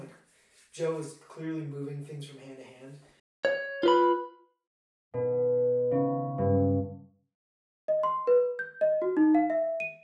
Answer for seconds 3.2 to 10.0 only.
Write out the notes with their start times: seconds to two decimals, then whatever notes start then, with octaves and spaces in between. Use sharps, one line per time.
3.45 C#5
3.83 F4 B4 B5
5.14 B2
5.91 C#3
6.38 G2
7.88 D#5
8.03 C6
8.27 B4
8.59 G6
8.81 D#5
9.02 F#4
9.17 D#4
9.35 F5
9.50 E5
9.80 D#7